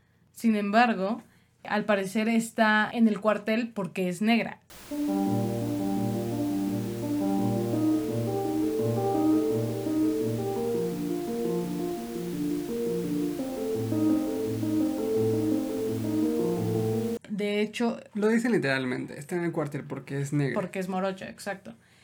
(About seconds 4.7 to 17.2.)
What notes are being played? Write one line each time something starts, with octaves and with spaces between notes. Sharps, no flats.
D4
G3
A#2
F4
D4
G3
A#2
F4
D4
G3
A#2
F4
D4
G3
A#2
F4
D#4
A3
A#2
G4
D#4
A3
A#2
G4
D#4
A3
A#2
G4
D#4
A3
A#2
G4
A#3
F3
D3
F4
A#3
F3
D3
F4
A#3
F3
D3
F4
A#3
F3
D3
F4
C4
A3
A2
D#4
C4
A3
A2
D#4
C4
A3
A2
D#4
C4
A3
A2
D#4
A#3
F3
A2
A2
A#3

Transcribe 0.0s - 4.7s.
sin embargo, al parecer está en el cuartel porque es negra.